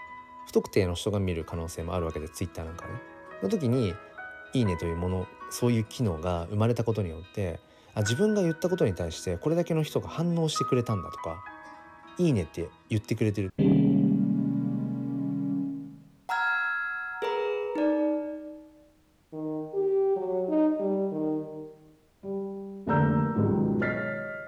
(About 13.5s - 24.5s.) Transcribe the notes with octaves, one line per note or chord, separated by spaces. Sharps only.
C3 D#3 G3 G#3 A#3 C#4
F#5 A#5 E6 F6 G#6
G#4 A#4 B4 A#5
D#4 D5
D#3
G4
F#3
D#4
G3
D#3
G3
F1 D3 A#3 A#5 E6 G6
C#2 G#2 B2 D#3 F#3 G3
C#5 D#5 F6 A6 B6 C7